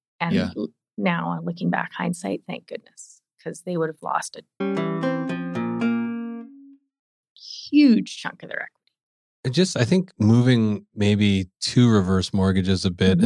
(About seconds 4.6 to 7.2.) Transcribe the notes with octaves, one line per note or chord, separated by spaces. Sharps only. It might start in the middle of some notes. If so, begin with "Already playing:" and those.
Already playing: G3 C#4
E3
C4
F3
A#2
A#3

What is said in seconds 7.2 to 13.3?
huge chunk of their equity. Just I think moving maybe to reverse mortgages a bit mm-hmm.